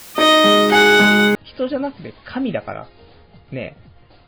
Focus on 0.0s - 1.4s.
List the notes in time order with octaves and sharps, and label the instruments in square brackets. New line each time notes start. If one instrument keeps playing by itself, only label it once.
[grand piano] D#4 [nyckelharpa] D#5
[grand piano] G#3
[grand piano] G#4 [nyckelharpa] F#5
[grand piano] G#3